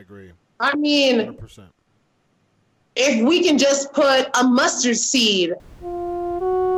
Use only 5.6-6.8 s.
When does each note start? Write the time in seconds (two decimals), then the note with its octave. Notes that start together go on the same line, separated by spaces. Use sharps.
5.83 F4
6.41 F#4